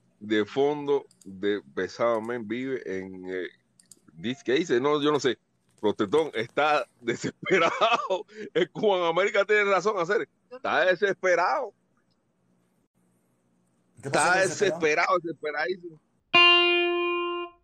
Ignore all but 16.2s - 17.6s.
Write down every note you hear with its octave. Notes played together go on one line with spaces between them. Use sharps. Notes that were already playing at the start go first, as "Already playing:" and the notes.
F4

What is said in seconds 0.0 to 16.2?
de fondo de Besamen vive en eh, ¿qué dice? No, yo no sé. Protestón está desesperado. El Cuban América tiene razón hacer. Está desesperado. ¿Qué pasa Está desesperado, desesperadísimo.